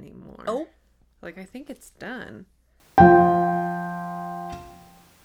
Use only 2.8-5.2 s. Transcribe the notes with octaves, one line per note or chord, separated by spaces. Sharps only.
F3 G5